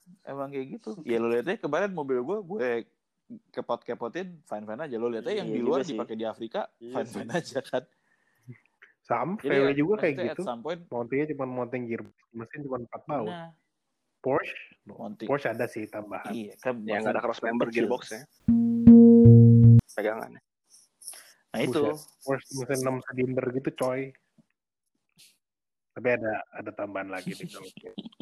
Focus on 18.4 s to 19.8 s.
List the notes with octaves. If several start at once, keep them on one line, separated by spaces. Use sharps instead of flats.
A#3
A#3
A#2
A#2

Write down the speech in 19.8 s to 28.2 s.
pegangannya Nah itu. Porsche mesin 6 silinder gitu coy. Tapi ada ada tambahan lagi di